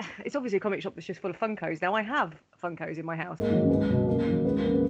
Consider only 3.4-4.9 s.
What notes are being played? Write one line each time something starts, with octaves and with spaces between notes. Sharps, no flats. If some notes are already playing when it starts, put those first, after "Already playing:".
Already playing: G#2 A#3
D#3 F#3
C#4
C#2 B3
B2 F#3
F#2 A#3
D#3 F#3
C#2 B3
A#3
C#3 F3 B3
B3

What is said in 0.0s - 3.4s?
it's obviously a comic shop that's just full of Funkos. Now I have Funkos in my house.